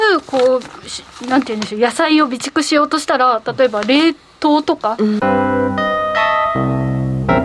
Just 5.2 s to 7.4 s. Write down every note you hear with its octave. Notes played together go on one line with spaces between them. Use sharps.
G2 C4 B4
D#5
D#5 E5 A5 C#6 D#6
C2
A#1 E2 C4 C#4 A#4 E5